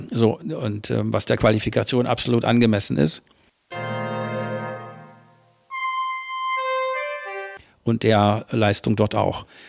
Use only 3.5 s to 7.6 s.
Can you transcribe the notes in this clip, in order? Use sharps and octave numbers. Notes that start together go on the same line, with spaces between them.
A#2 D#3 G#3 A3 F4 C5
C6
C6
C5
D5
G4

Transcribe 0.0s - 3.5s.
So, und ähm, was der Qualifikation absolut angemessen ist